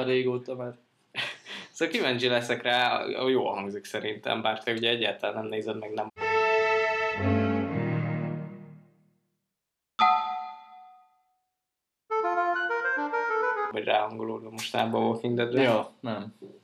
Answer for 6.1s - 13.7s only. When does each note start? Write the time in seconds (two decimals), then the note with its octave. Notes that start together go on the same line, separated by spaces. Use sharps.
6.20 A4 E5
7.17 G2 A3 C#4
7.66 A#2 D#3 F#3 G3
9.99 F#5 A5 D#6 E6
12.11 A4
12.24 F4
12.36 F4
12.55 F#6
12.70 A#4
12.84 C5
12.97 D4
13.12 A#4
13.30 A4
13.42 B4
13.56 G#4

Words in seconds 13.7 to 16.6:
vagy ráhangolódva mostában a Walking Deadre. Ja, nem.